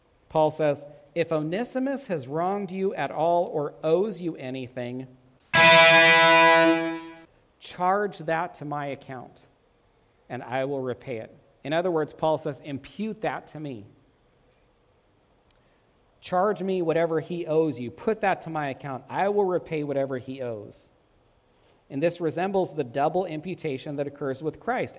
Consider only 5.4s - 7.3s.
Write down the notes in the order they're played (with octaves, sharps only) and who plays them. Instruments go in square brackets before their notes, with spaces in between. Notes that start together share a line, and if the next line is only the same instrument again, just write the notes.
[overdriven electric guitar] E4 B4